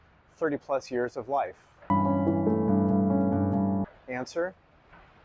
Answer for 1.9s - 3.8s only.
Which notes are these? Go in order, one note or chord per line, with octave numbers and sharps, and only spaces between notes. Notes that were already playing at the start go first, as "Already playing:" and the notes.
Already playing: G2 E3 C#4 B5
C#4
E3
A3
G2
G2
C#4
G2
G2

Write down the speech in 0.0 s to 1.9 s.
30 plus years of life?